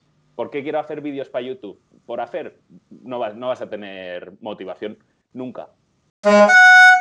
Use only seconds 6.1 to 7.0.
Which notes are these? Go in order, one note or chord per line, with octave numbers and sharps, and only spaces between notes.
G#3
F#5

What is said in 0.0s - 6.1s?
¿por qué quiero hacer vídeos para YouTube? Por hacer, no vas, no vas a tener motivación nunca.